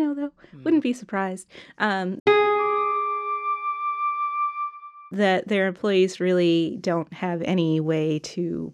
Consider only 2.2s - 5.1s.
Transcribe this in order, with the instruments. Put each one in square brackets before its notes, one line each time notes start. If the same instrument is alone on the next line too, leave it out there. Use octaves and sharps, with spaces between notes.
[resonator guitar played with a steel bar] G#4
[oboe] D6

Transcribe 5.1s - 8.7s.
that their employees really don't have any way to